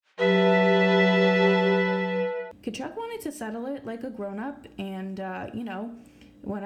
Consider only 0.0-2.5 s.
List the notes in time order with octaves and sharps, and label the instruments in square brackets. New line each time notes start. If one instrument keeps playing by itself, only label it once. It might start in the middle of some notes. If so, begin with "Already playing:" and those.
[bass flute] F#3 [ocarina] G4 [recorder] B4 [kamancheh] E5 A5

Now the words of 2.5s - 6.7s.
Tkachuk wanted to settle it like a grown up and, uh, you know, went